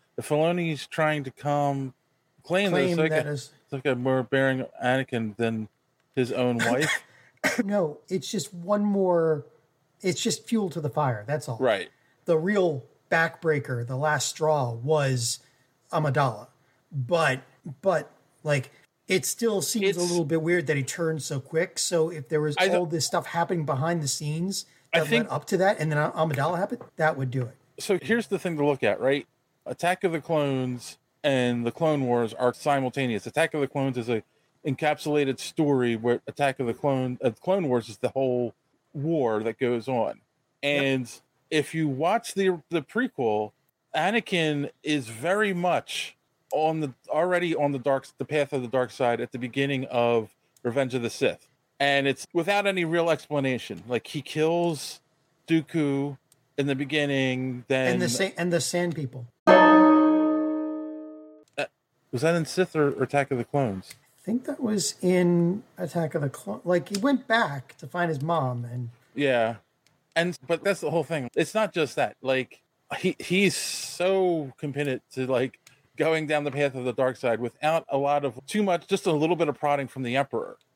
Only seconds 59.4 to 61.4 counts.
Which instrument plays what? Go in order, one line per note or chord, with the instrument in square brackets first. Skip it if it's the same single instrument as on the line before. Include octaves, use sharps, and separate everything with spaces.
[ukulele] D#4 A4 C#5